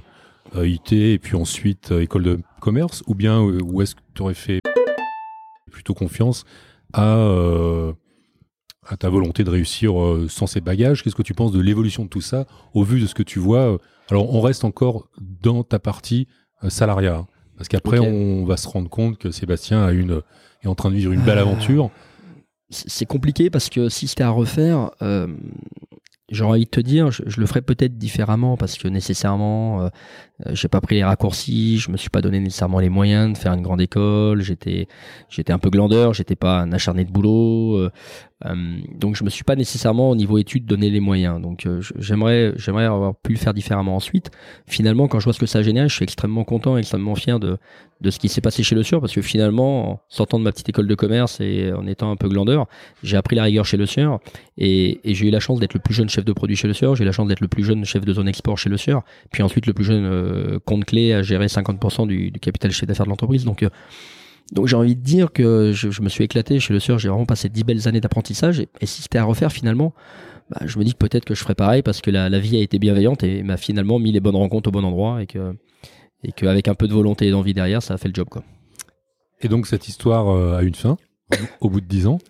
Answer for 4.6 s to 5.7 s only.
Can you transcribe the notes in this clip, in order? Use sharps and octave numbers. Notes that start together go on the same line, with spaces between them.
D5
B4
D5
A5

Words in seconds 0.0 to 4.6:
IT et puis ensuite école de commerce, ou bien ou est-ce que tu aurais fait